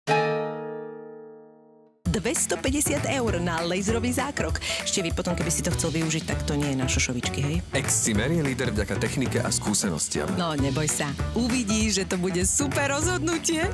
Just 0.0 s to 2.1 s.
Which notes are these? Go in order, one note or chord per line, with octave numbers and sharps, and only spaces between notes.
D#3 A#3 A4 D#5 E5 G#5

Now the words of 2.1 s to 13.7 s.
250 eur na laserový zákrok. Ešte vy potom, keby si to chcel využiť, tak to nie je na šošovičky, hej? Excimer je líder vďaka technike a skúsenostiam. No, neboj sa. Uvidíš, že to bude super rozhodnutie.